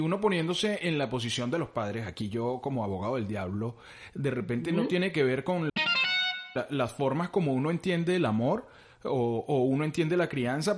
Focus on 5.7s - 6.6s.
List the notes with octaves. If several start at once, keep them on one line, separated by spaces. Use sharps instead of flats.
D#4
F5
C5
F#5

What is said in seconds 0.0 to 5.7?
uno poniéndose en la posición de los padres, aquí yo como abogado del diablo, de repente no tiene que ver con